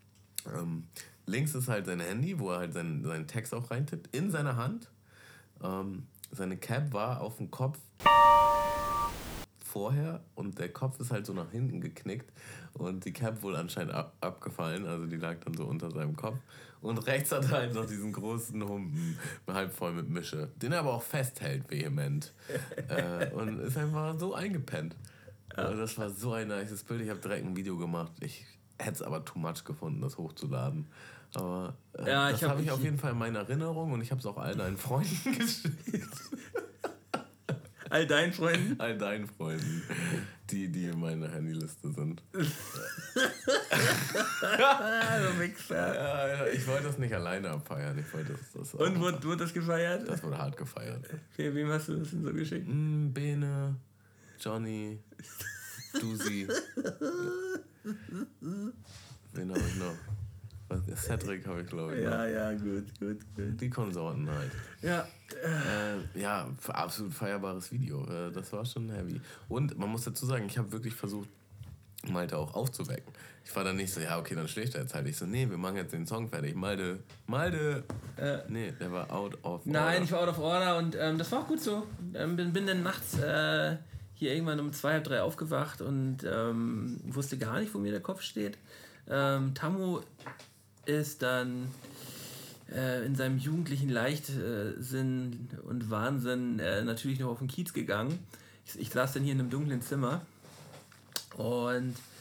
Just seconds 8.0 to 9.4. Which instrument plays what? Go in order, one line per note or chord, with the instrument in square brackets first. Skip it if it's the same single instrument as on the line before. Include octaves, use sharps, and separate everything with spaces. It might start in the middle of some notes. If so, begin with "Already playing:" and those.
[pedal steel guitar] D5 A#5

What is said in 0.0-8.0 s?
Ähm, links ist halt sein Handy, wo er halt seinen, seinen Text auch reintippt, in seiner Hand. Ähm, seine Cap war auf dem Kopf